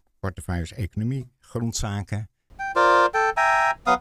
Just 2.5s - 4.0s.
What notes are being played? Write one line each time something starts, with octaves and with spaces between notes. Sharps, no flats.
G5
F4 A#4 C5 D5
A4 G5
E5 G5 G#5 A#5
F#3 B3 F5 D#6